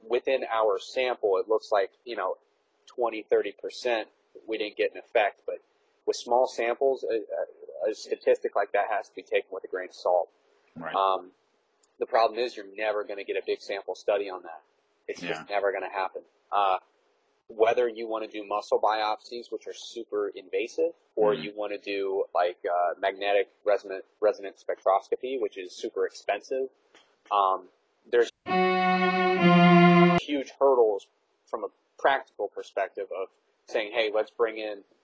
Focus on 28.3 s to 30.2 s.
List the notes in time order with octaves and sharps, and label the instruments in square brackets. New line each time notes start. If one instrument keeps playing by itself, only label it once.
[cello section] F#3 F#4
F3 F4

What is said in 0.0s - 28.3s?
within our sample, it looks like, you know, 20, 30% we didn't get an effect. But with small samples, a, a, a statistic like that has to be taken with a grain of salt. right. Um, the problem is you're never going to get a big sample study on that. It's Yeah. just never going to happen. Uh, whether you want to do muscle biopsies, which are super invasive, or Mhm. you want to do like uh, magnetic resonant resonant spectroscopy, which is super expensive, um, there's